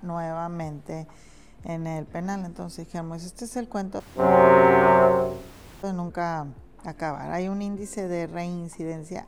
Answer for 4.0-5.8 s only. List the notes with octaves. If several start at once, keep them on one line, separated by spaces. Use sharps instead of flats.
F#2 C3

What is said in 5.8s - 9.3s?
de nunca acabar. Hay un índice de reincidencia